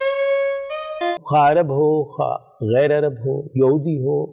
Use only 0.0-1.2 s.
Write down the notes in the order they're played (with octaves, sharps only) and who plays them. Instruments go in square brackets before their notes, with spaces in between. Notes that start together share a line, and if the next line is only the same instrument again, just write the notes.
[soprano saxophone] C#5
D#5
F4